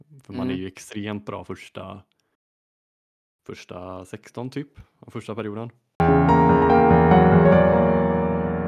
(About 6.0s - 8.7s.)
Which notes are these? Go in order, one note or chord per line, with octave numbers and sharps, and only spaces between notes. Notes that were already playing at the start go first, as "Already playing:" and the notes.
Already playing: E2 G5
C#3
A#3 A#5
E2
A#5
A#3 G5
E2
F#3 F#5
E2
C#5
E2 D5
A#3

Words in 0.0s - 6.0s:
För man Mm. är ju extremt bra första, första 16 typ, av första perioden.